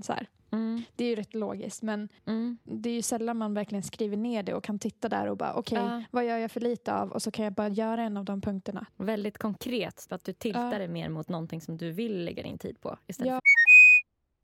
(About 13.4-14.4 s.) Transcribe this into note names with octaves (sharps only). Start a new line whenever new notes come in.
C#7
A#6
D#7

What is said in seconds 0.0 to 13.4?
Så här. Mm. Det är ju rätt logiskt men Mm. det är ju sällan man verkligen skriver ner det och kan titta där och bara okej, Ja. vad gör jag för lite av? Och så kan jag bara göra en av de punkterna. Väldigt konkret, så att du tiltar Ja. det mer mot någonting som du vill lägga din tid på istället Ja.